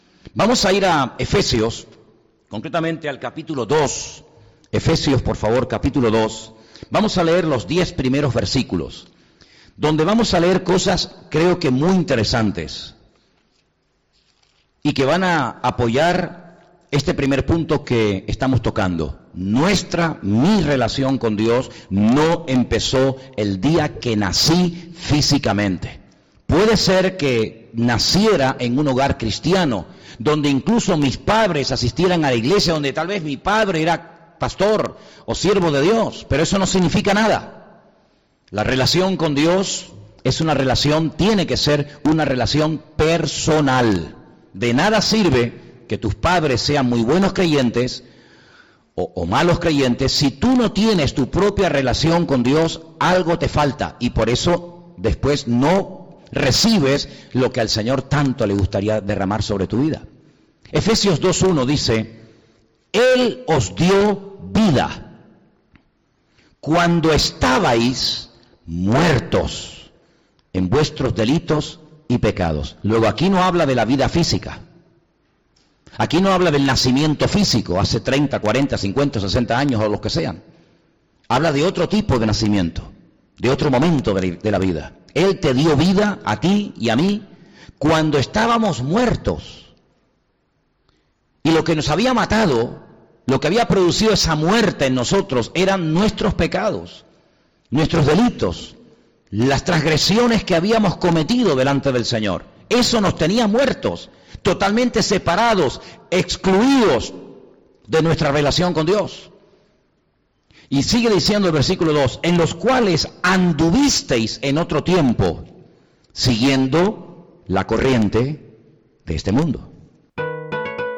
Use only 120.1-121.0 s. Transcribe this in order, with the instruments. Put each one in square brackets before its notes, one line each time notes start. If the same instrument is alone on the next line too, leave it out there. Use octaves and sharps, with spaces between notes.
[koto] D#3 B4
A3 B4
C#5
B4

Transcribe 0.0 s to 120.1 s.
Vamos a ir a Efesios, concretamente al capítulo 2. Efesios, por favor, capítulo 2. Vamos a leer los diez primeros versículos, donde vamos a leer cosas creo que muy interesantes y que van a apoyar este primer punto que estamos tocando. Nuestra, mi relación con Dios no empezó el día que nací físicamente. Puede ser que naciera en un hogar cristiano, donde incluso mis padres asistieran a la iglesia, donde tal vez mi padre era pastor o siervo de Dios, pero eso no significa nada. La relación con Dios es una relación, tiene que ser una relación personal. De nada sirve que tus padres sean muy buenos creyentes o, o, malos creyentes. Si tú no tienes tu propia relación con Dios, algo te falta y por eso después no recibes lo que al Señor tanto le gustaría derramar sobre tu vida. Efesios 2.1 dice, Él os dio vida cuando estabais muertos en vuestros delitos y pecados. Luego aquí no habla de la vida física. Aquí no habla del nacimiento físico, hace 30, 40, 50, 60 años o los que sean. Habla de otro tipo de nacimiento, de otro momento de la vida. Él te dio vida a ti y a mí cuando estábamos muertos. Y lo que nos había matado, lo que había producido esa muerte en nosotros, eran nuestros pecados, nuestros delitos, las transgresiones que habíamos cometido delante del Señor. Eso nos tenía muertos, totalmente separados, excluidos de nuestra relación con Dios. Y sigue diciendo el versículo 2, en los cuales anduvisteis en otro tiempo, siguiendo la corriente de este mundo,